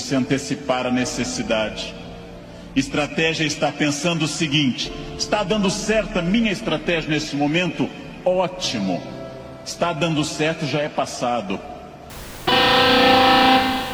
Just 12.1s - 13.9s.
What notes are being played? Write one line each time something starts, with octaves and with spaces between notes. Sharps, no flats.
C4 B4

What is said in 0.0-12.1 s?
se antecipar à necessidade. Estratégia está pensando o seguinte: está dando certo a minha estratégia nesse momento? Ótimo. Está dando certo, já é passado.